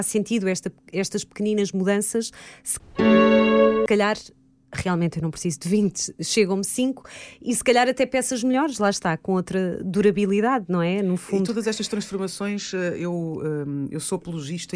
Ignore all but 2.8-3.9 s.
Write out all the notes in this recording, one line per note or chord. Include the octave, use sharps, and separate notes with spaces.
A3 D4 G4 C#5